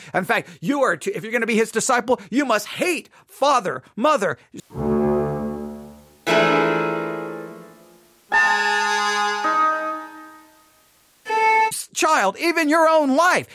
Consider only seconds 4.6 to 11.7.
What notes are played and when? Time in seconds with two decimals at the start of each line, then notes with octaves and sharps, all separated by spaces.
4.76 D2
6.27 E3 F3 A3 A#3 D4 G#4
8.32 G#3 G#5 A5
9.44 D#4
11.26 A4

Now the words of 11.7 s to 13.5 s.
child, even your own life.